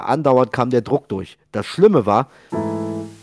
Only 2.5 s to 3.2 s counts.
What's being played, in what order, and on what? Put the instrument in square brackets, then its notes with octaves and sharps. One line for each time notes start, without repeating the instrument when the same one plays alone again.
[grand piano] G#2 E3 A3 E4 A4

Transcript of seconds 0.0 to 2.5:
Andauernd kam der Druck durch. Das Schlimme war,